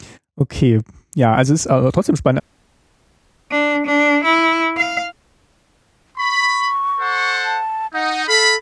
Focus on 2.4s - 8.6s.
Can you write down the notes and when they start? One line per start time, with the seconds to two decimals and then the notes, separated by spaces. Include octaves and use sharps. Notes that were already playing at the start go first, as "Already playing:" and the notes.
3.51 D4
3.86 D4
4.24 E4
4.77 F5
6.18 B5 C#6
7.00 A4 C5 F#5
7.45 A5
7.94 D#4 F#5
8.28 A4 F5 B5